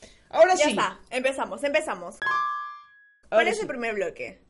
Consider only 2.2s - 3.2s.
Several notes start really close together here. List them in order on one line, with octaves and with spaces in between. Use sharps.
G#6 C6 D6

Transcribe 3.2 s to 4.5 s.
¿Cuál Ahora es sí. el primer bloque?